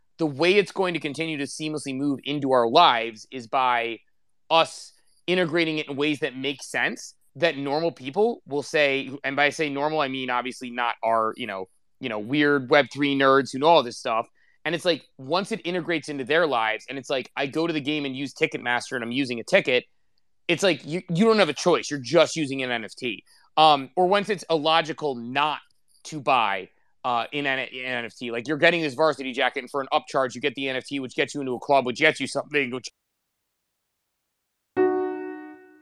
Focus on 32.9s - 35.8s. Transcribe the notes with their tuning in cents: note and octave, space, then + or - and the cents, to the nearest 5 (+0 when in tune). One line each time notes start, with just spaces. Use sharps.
D#4 -35 F#4 +0